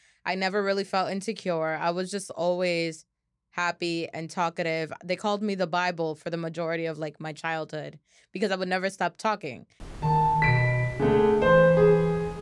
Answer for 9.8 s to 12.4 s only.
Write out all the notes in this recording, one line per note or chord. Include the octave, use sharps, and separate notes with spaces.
D#3 A5
B2 B6 D7
D3 A3 G#4
E3 C5
G#4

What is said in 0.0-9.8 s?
I never really felt insecure. I was just always happy and talkative. They called me the Bible for the majority of like my childhood because I would never stop talking.